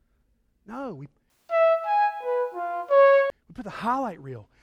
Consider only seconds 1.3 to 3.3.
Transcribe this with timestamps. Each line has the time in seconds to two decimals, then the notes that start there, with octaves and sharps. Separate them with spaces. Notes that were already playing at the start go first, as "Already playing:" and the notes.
1.51 E5
1.86 G#5
2.23 B4
2.55 F4
2.91 C#5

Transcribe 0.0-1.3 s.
No, we,